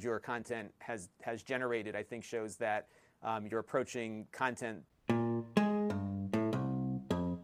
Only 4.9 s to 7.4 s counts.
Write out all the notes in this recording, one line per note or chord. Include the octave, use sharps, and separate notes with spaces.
A#2
G#3
G2
A2
C2
F2